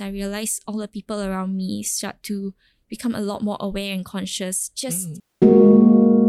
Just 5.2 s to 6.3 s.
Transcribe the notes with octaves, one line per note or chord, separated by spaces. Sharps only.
G#3 A#3 F#4